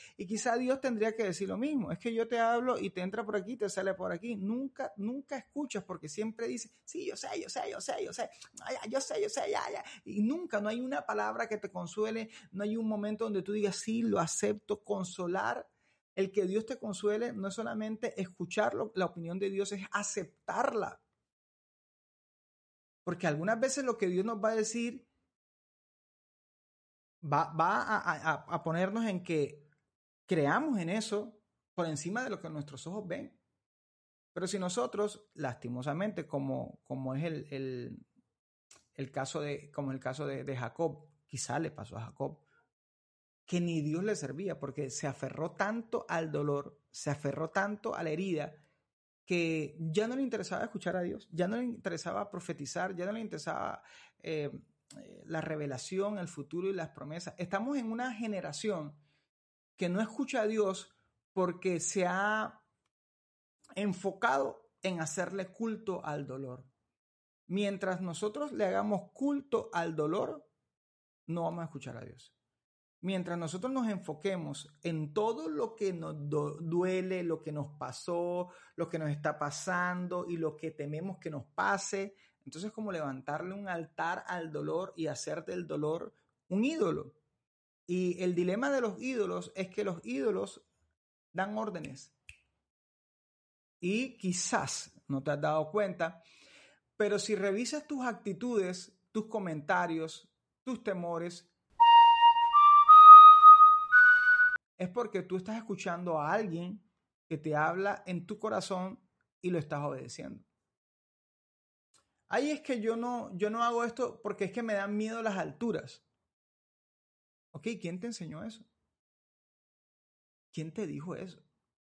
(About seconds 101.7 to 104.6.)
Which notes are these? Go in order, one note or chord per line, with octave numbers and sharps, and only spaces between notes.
A#5
D6
D#6
F#6